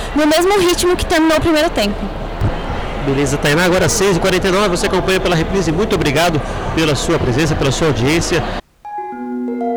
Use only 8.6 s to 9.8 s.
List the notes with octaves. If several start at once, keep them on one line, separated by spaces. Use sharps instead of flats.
G#5
F#4
B3
B3
A#4
F5